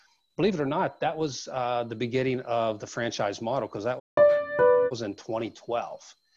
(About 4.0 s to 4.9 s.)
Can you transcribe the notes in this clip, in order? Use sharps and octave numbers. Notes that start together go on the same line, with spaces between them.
D5
B4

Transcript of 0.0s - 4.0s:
Believe it or not, that was uh, the beginning of the franchise model because that